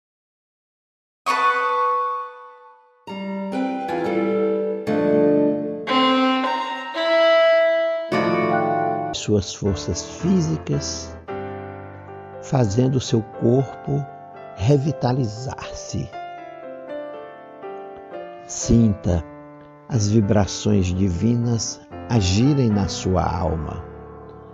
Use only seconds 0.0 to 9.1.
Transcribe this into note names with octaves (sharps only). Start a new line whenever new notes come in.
B4 A5 C#6 D#6
G3 A#5
C4 B4 G5
E2 E4 F4 G#5
G3 B3 A4
G2 D3 F3 A3 D4 D#5
C4
A#5
E4
A2 D#3 F3 A3 F#4 D5 B5
F5 G5 F#6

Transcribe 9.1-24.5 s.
suas forças físicas, fazendo seu corpo revitalizar-se. Sinta as vibrações divinas agirem na sua alma,